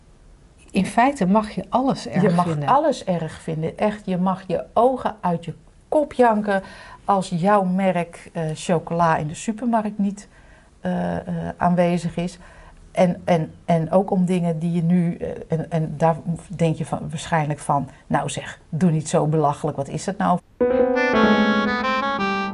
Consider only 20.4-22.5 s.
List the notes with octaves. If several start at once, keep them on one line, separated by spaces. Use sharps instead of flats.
B3
C4
B3
D4
A3 C#4
G#3
A3
B3
C4
C#4
G3 G4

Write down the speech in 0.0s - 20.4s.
In feite mag je alles erg je mag vinden. alles erg vinden. Echt, je mag je ogen uit je kop janken als jouw merk eh, chocola in de supermarkt niet eh, eh, aanwezig is. En, en, en ook om dingen die je nu, eh, en, en daar denk je van, waarschijnlijk van, nou zeg, doe niet zo belachelijk, wat is dat nou